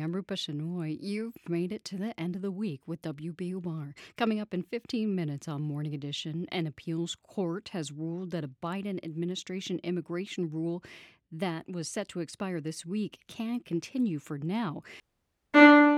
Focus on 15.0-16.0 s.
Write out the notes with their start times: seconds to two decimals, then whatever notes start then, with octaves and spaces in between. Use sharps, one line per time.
15.54 D4